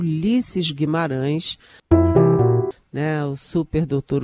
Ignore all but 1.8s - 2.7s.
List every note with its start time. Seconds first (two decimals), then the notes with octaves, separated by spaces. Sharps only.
1.91 F2 E4
2.15 C3 E3 G4
2.39 A#2 F#4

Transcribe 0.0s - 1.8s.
Ulisses Guimarães